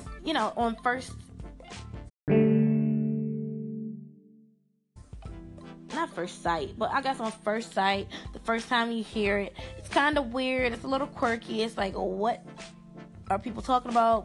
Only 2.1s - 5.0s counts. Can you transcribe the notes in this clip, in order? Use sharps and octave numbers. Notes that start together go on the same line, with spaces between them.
D3 G3 A3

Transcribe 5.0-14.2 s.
not first sight, but I guess on first sight, the first time you hear it, it's kind of weird. It's a little quirky. It's like, what are people talking about?